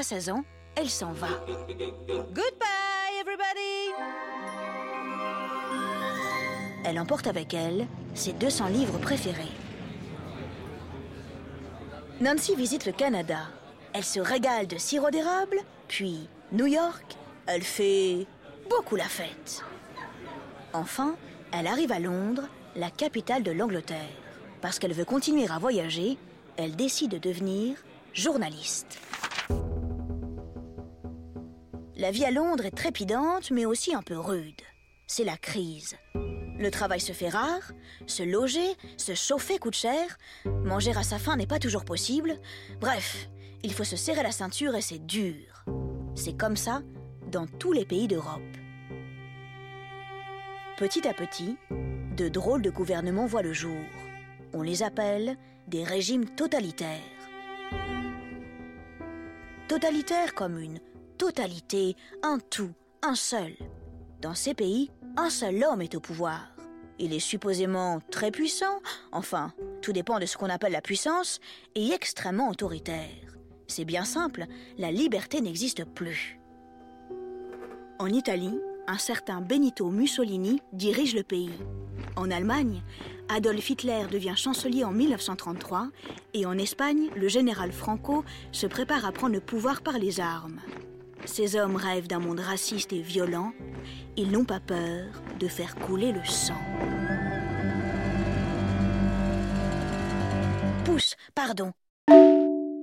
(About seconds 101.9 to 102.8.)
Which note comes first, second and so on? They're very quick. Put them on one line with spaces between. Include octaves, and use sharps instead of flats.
D4 E5 F#4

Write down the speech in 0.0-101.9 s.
16 ans, elle s'en va. Goodbye, everybody Elle emporte avec elle ses 200 livres préférés. Nancy visite le Canada. Elle se régale de sirop d'érable, puis New York. Elle fait beaucoup la fête. Enfin, elle arrive à Londres, la capitale de l'Angleterre. Parce qu'elle veut continuer à voyager, elle décide de devenir journaliste. La vie à Londres est trépidante, mais aussi un peu rude. C'est la crise. Le travail se fait rare, se loger, se chauffer coûte cher, manger à sa faim n'est pas toujours possible. Bref, il faut se serrer la ceinture et c'est dur. C'est comme ça dans tous les pays d'Europe. Petit à petit, de drôles de gouvernements voient le jour. On les appelle des régimes totalitaires. Totalitaire comme une totalité, un tout, un seul. Dans ces pays, un seul homme est au pouvoir. Il est supposément très puissant, enfin, tout dépend de ce qu'on appelle la puissance, et extrêmement autoritaire. C'est bien simple, la liberté n'existe plus. En Italie, un certain Benito Mussolini dirige le pays. En Allemagne, Adolf Hitler devient chancelier en 1933 et en Espagne, le général Franco se prépare à prendre le pouvoir par les armes. Ces hommes rêvent d'un monde raciste et violent. Ils n'ont pas peur de faire couler le sang. Pousse, pardon,